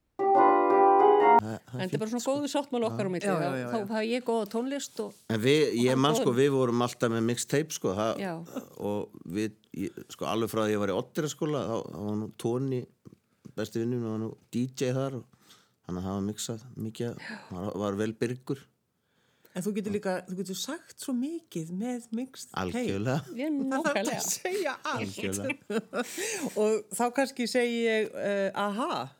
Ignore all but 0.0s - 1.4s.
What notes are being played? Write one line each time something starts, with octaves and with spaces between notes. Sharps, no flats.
G4
D4 F4 B4
G4
G#4 F#5
A#3 F#4 F5 A#5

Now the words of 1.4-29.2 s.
Að það- það en er þetta er bara svona góðu sáttmála okkar á milli. Þá- hafa ég góða tónlist og En við, ég hann man sko, við vorum alltaf með mixtape sko, það, og við, ég, sko, alveg frá því ég var í ottiraskóla, þá, þá var nú Tóni, besti vinnum, var nú DJ þar og hann hafa mixað mikið, hann var vel byrgur, En þú getur líka, þú getur sagt svo mikið með mixed tape. Algjörlega, er Það þarf að segja allt. Algjörlega. Og þá kannski segi ég uh, aha